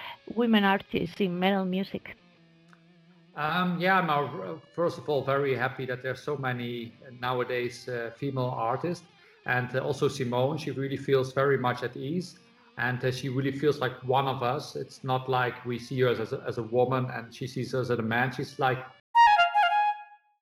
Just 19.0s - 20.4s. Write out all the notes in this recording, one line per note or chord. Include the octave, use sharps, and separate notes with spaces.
A#5
G#5
F5
G#5
F5
G#5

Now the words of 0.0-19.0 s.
women artists in metal music Um, yeah, I'm uh, first of all very happy that there's so many nowadays uh, female artists, and uh, also Simone. She really feels very much at ease, and uh, she really feels like one of us. It's not like we see her as a, as a woman and she sees us as a man. She's like